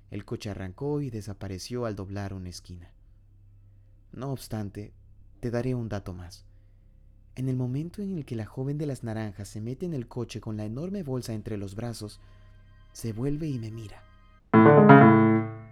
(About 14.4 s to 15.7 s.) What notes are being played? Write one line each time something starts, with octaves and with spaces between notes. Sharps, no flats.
A2
D3
G#3
C#3
A2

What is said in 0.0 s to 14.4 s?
el coche arrancó y desapareció al doblar una esquina. No obstante, te daré un dato más. En el momento en el que la joven de las naranjas se mete en el coche con la enorme bolsa entre los brazos, se vuelve y me mira,